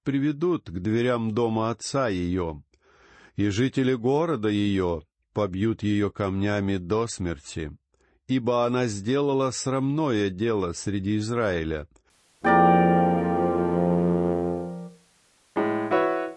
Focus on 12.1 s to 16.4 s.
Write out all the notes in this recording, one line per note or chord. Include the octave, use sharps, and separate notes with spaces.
F2 F3 A#3 E4 G#4 A#4 D5 G5
A2 G#3
E4 F#4 B4 C#5 E5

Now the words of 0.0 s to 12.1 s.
приведут к дверям дома отца ее, и жители города ее побьют ее камнями до смерти, ибо она сделала срамное дело среди Израиля,